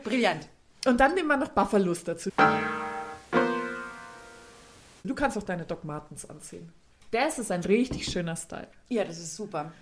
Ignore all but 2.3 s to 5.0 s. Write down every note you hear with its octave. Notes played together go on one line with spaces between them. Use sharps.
G2 D#3 A3 G5 E6 F6
F3 A#3 B3 C5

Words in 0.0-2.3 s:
Brillant. Und dann nehmen wir noch Buffalos dazu.